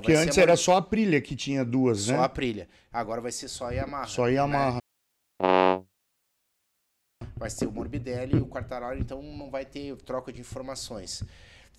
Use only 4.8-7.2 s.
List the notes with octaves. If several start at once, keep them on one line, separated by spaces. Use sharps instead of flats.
F#2